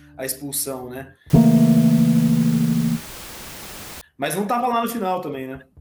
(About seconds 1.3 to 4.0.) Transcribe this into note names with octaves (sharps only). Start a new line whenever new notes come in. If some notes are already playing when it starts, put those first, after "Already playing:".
C#3 E3 A3 A#3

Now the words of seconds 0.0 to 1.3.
a expulsão, né?